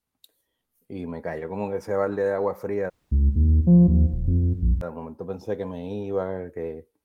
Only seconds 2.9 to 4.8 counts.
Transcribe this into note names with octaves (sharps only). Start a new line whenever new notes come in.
C#2
D#2
F3
D#2
D#1
F2
A#1